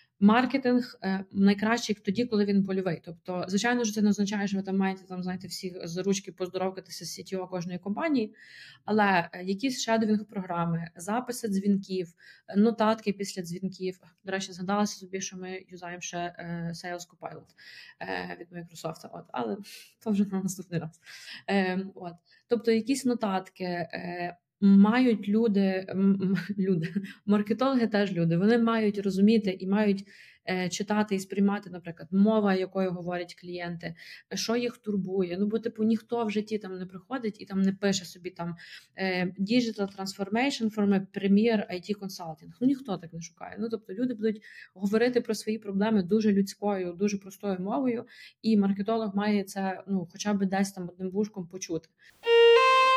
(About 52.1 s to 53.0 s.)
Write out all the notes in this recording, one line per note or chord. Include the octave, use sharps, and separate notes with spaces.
A#4
C5